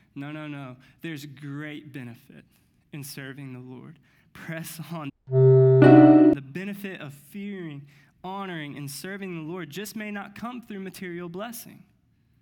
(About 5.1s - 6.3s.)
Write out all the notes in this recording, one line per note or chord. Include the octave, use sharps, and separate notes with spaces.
C3
D4 D#4 F#4 E5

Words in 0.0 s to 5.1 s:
no, no, no. There's great benefit in serving the Lord. Press on.